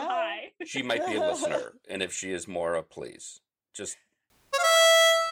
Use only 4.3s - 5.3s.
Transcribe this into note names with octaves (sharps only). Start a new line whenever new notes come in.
C#5
F5
E5